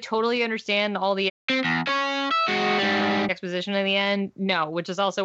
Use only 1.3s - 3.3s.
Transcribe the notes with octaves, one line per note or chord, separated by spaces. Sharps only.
C4
E2
C#4 C#5
E5
G#3 F#4
G#2 G3